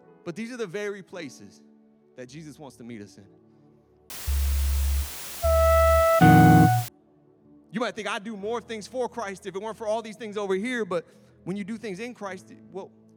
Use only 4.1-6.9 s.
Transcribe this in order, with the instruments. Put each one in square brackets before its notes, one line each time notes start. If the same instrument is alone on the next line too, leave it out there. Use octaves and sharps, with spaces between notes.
[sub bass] C#2
[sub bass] D2 [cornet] E5
[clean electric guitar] F2 D#3 [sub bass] A#2 [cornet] F#5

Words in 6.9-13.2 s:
You might think I'd do more things for Christ if it weren't for all these things over here, but when you do things in Christ, well,